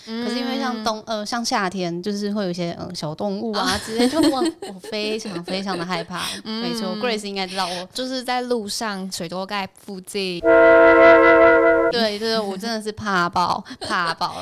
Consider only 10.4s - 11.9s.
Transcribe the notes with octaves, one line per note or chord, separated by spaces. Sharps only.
E4 A#4 C5 E5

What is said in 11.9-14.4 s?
对就是，我真的是怕爆 怕爆。